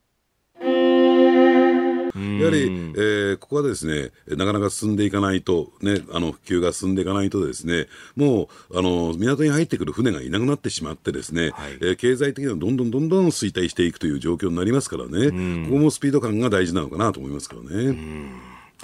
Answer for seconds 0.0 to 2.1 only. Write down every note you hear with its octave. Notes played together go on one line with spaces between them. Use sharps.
C4 F4